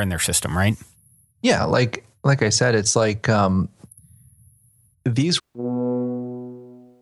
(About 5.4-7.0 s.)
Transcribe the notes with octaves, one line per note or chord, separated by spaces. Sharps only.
B2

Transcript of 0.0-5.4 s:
in their system, right? Yeah. Like, like I said, it's like um, these